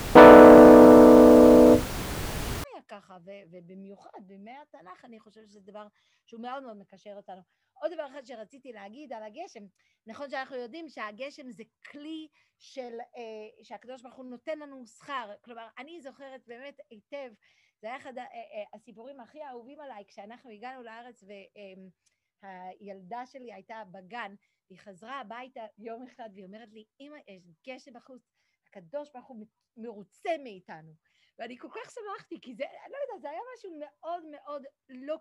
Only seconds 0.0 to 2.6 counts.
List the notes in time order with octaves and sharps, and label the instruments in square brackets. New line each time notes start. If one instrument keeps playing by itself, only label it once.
[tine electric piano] B3 D#4 A4 B4 D5 E5